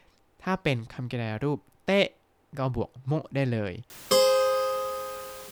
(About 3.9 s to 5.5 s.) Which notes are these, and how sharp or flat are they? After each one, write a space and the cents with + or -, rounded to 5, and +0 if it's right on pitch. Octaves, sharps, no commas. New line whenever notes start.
G#4 +0 C5 +5 C6 -25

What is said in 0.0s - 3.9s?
ถ้าเป็นคำกริยารูปเตะก็บวกโมได้เลย